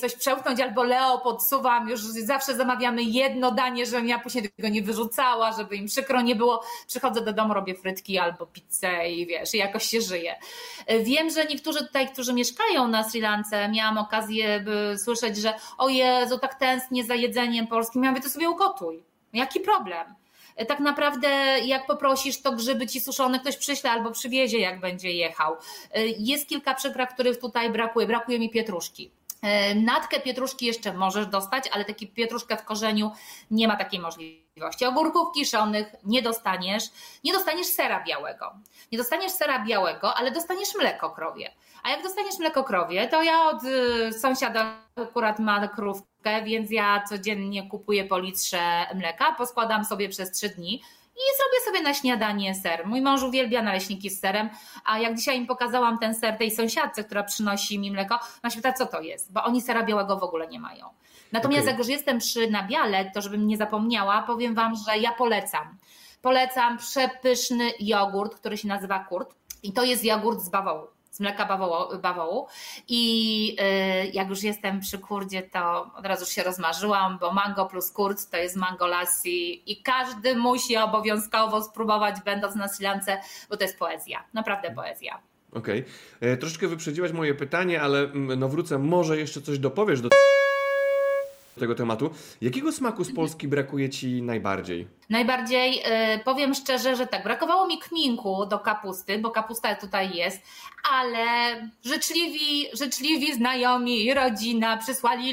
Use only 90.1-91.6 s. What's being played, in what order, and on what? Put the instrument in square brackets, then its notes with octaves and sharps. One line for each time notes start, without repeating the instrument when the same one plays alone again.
[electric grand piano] C#5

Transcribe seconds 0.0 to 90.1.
coś przełknąć albo Leo podsuwam, już zawsze zamawiamy jedno danie, żebym ja później tego nie wyrzucała, żeby im przykro nie było. Przychodzę do domu, robię frytki albo pizzę i wiesz, i jakoś się żyje. Wiem, że niektórzy tutaj, którzy mieszkają na Sri Lance, miałam okazję słyszeć, że o Jezu, tak tęsknię za jedzeniem polskim. Ja mówię, to sobie ugotuj Jaki problem? Tak naprawdę jak poprosisz, to grzyby ci suszone ktoś przyśle albo przywiezie, jak będzie jechał. Jest kilka przypraw, których tutaj brakuje. Brakuje mi pietruszki. E, natkę pietruszki jeszcze możesz dostać, ale taki pietruszkę w korzeniu nie ma takiej możliwości. Ogórków kiszonych nie dostaniesz, nie dostaniesz sera białego. Nie dostaniesz sera białego, ale dostaniesz mleko krowie. A jak dostaniesz mleko krowie, to ja od y, sąsiada akurat ma krówkę, więc ja codziennie kupuję po litrze mleka, poskładam sobie przez trzy dni i zrobię sobie na śniadanie ser. Mój mąż uwielbia naleśniki z serem, a jak dzisiaj im pokazałam ten ser tej sąsiadce, która przynosi mi mleko, ona się pyta, co to jest, bo oni sera białego w ogóle nie mają. Natomiast okay. jak już jestem przy nabiale, to żebym nie zapomniała, powiem Wam, że ja polecam. Polecam przepyszny jogurt, który się nazywa kurt i to jest jogurt z bawołu z mleka bawołu, bawołu. i y, jak już jestem przy kurdzie, to od razu się rozmarzyłam, bo mango plus kurt to jest mango lassi i każdy musi obowiązkowo spróbować będąc na Sri bo to jest poezja, naprawdę poezja. Okej. Okay. E, troszeczkę wyprzedziłaś moje pytanie, ale mm, no wrócę, może jeszcze coś dopowiesz do